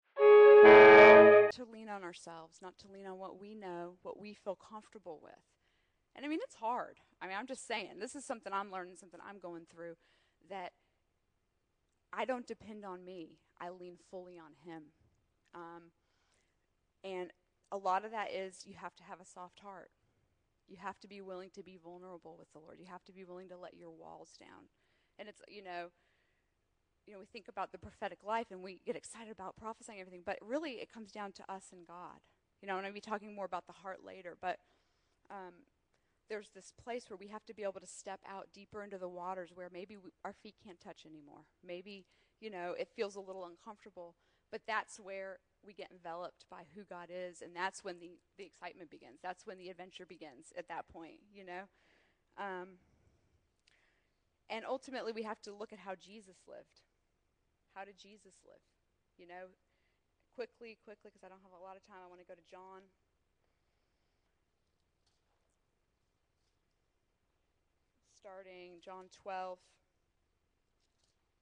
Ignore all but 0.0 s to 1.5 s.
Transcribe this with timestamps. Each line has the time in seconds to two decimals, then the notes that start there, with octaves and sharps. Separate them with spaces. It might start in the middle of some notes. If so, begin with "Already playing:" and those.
0.19 G#4 C#5
0.64 A2 D#5